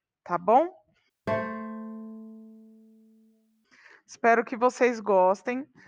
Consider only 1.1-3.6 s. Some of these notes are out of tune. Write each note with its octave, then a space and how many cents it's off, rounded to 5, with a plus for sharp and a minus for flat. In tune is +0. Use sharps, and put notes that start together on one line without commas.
A3 +5 C5 +0